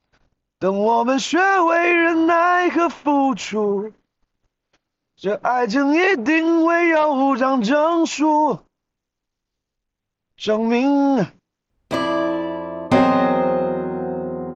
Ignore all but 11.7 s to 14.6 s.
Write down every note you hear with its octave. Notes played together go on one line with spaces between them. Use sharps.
F2 E4 D5
E2 F#3 C4 A#4 C5 D#5